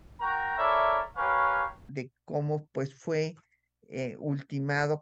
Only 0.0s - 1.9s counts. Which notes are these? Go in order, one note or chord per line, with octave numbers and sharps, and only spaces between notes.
F#4 A#4 G5 A#5
E4 A4 A#4 C#5 D5 E5
C#4 G4 A#4 B4 C#5 F5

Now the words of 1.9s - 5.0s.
de cómo pues fue eh, ultimado